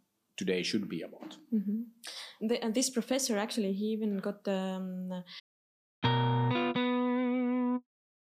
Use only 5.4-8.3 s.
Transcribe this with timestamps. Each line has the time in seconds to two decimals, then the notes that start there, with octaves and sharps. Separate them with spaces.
6.04 B2 A#4
6.51 B3 F4
6.76 B3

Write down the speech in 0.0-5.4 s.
today should be about. The, and this professor actually he even got the um,